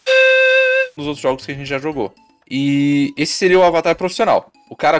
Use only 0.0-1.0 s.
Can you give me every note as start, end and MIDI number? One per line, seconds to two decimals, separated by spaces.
0.07 0.82 72